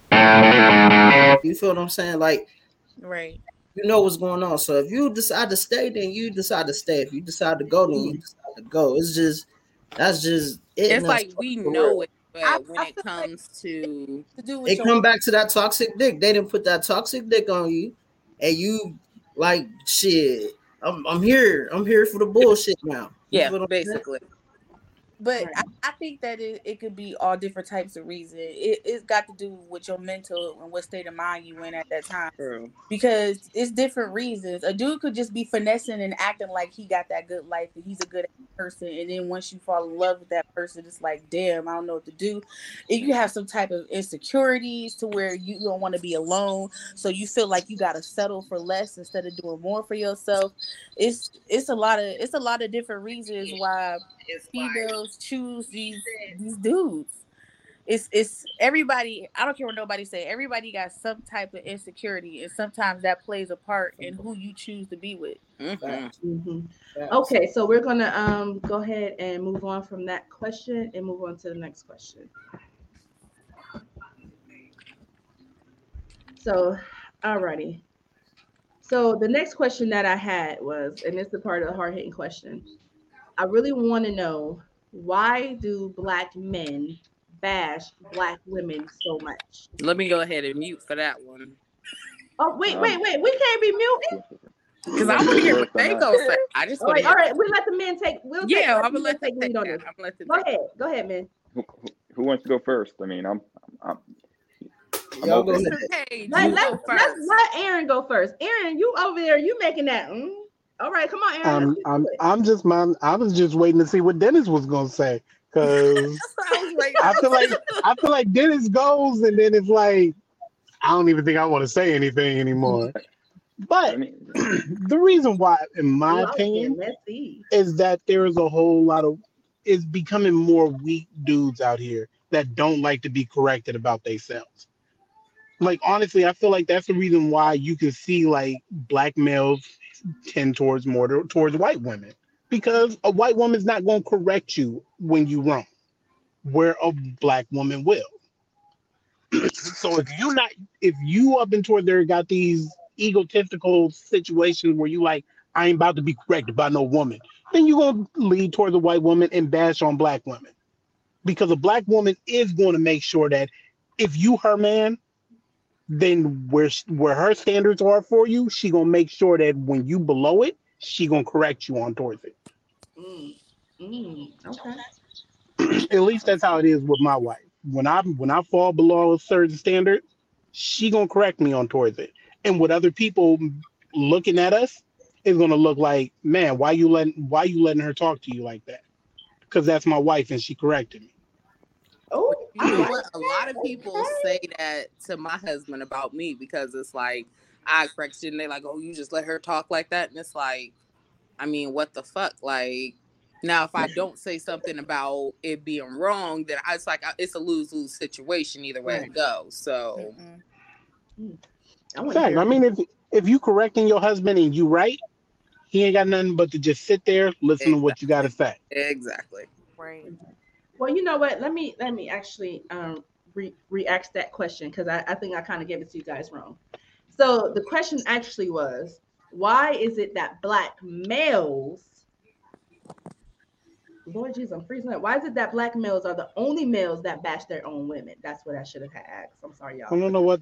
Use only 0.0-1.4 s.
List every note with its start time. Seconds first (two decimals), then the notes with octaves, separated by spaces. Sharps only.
0.12 G#2
0.16 A2
0.43 A2
0.51 B2
0.59 A2
0.70 G#2
0.90 G#2
1.10 C#3